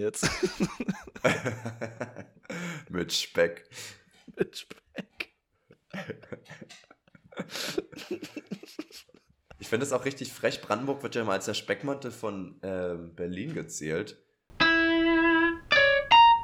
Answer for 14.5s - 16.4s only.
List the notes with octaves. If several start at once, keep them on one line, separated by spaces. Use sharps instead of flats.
E4
C#5 D5
A#5